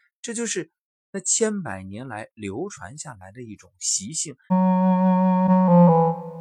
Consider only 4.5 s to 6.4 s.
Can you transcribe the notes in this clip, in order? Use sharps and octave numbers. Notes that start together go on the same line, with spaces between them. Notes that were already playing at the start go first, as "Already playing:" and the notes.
Already playing: F#3
F#3
F3
E3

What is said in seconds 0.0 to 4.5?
这就是那千百年来流传下来的一种习性，